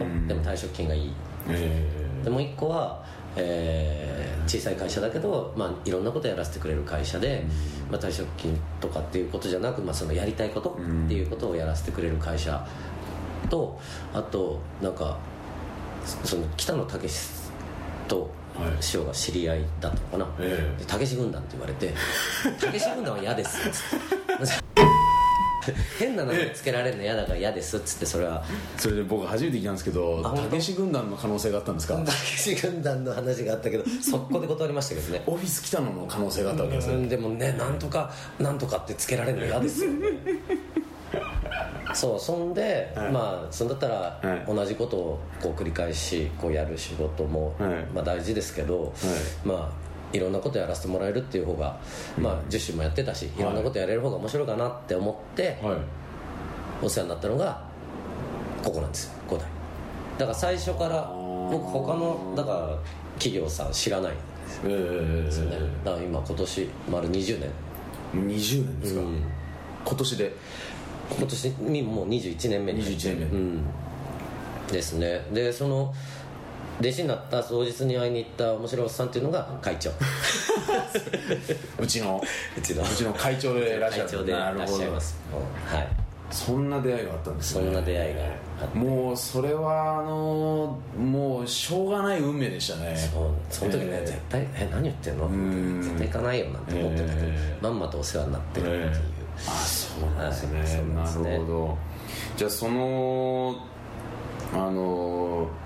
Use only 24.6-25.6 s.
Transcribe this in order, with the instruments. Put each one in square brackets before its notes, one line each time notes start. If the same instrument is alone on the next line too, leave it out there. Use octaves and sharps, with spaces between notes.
[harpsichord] D#2 A3 A4 [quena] B5